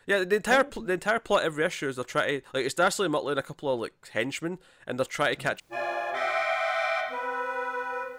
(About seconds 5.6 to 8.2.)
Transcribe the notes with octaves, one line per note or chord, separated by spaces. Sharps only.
C3 F4 D5 G#5
D#5 E5 F#5 G5 C6 D6
C4 B4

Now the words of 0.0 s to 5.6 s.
Yeah, the entire pl- the entire plot of every issue is they're trying to like it's Dastardly and Muttley and a couple of like henchmen, and they're trying to catch